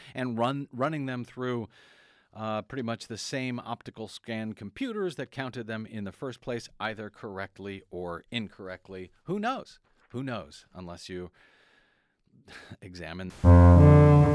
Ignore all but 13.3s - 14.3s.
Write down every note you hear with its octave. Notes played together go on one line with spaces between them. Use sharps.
F2
D3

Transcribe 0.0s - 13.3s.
and run, running them through uh, pretty much the same optical scan computers that counted them in the first place, either correctly or incorrectly. Who knows? Who knows? Unless you examine